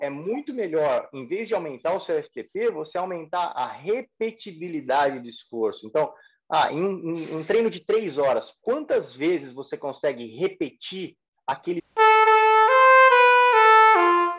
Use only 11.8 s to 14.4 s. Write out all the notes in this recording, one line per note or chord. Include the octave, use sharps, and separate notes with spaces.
A4
A4
C5
B4
A4
F4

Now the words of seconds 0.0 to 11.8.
é muito melhor, em vez de aumentar o seu FTP, você aumentar a repetibilidade do esforço. Então, ah, em um, em um treino de três horas, quantas vezes você consegue repetir aquele